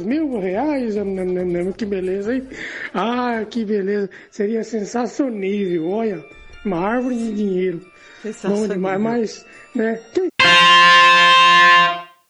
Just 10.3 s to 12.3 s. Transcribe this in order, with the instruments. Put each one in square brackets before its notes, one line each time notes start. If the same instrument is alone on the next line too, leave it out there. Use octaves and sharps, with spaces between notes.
[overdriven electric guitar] F4 C5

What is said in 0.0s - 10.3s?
mil reais, que beleza, hein? Ah, que beleza, seria sensacionível, olha, uma árvore de dinheiro. Bom demais, mas, né, quem